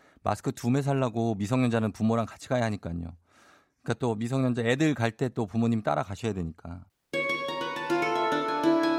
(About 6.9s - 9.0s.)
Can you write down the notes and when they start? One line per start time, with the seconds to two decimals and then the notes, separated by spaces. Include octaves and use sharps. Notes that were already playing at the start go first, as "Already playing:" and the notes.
7.13 C#5
7.29 C#6
7.48 A#5
7.61 B4
7.76 A5
7.90 F4
8.02 A4
8.15 E5
8.32 D4
8.48 G#5
8.63 E4
8.83 G#5